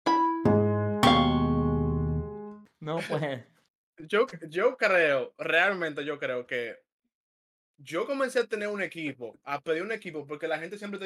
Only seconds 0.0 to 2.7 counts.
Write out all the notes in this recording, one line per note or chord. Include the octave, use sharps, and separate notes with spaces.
E4 B5
G#2 G#3
D#2 B2 G4 F5 C#6